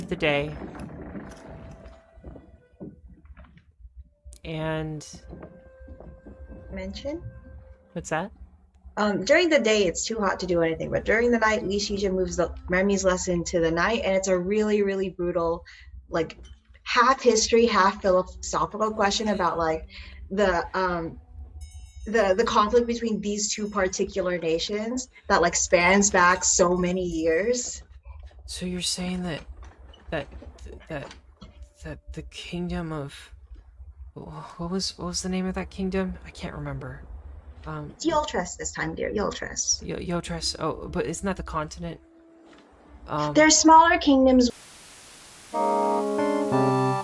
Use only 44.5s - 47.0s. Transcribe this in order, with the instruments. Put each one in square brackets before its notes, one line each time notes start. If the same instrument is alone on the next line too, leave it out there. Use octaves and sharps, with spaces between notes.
[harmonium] G#3 C#4 [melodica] A#3 D#4
[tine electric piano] D4 [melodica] C6
[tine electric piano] C3 [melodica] G3 G4 A5